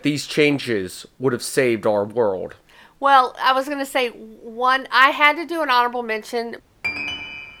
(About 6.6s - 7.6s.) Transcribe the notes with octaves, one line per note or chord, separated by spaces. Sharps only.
D7
D#7
F#7